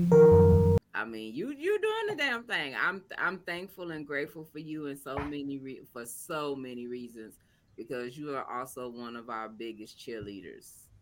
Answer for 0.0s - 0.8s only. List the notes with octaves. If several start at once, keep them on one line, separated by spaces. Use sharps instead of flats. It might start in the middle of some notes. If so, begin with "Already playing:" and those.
Already playing: F3
D#3 A#4
F#2
F#2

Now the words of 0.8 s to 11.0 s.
I mean you you doing the damn thing. I'm I'm thankful and grateful for you in so many re- for so many reasons because you are also one of our biggest cheerleaders